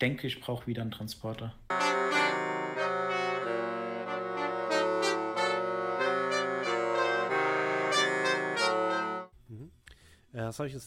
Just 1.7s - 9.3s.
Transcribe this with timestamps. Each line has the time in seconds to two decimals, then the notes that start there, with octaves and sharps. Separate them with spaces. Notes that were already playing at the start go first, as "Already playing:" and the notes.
Already playing: C3 F#3
1.79 D4
2.10 C3 D#3 F#3 D4
2.75 C3 F#3 D#4
3.07 F#4
3.39 A#2 F#3
4.04 A#2 F#3 D4
4.37 D4
4.68 A2 F#3 D#4
5.01 G4
5.33 A#2 F#3 A4
5.98 C3 F#3 C5
6.30 D5
6.62 A#2 F#3 D5
6.95 C5
7.28 C3 D#3 F#3
7.92 C3 D#3 F#3 D5
8.24 C5
8.56 A2 F#3 A#4
8.89 C5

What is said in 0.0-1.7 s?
denke, ich brauche wieder einen Transporter.